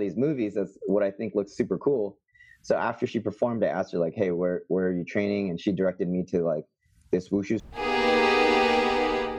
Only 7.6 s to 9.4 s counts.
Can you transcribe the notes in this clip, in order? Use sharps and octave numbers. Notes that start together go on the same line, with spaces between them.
A#3 B3 D#4 G4 G#4 B4